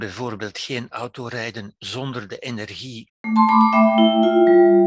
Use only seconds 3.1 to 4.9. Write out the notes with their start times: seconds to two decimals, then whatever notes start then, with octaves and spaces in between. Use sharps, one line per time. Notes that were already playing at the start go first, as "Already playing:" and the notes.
3.24 A3
3.36 A5 C6
3.49 A3 B5 D6
3.61 B5 D6
3.73 A3 E5 G5
3.98 E4
4.23 F4
4.47 G3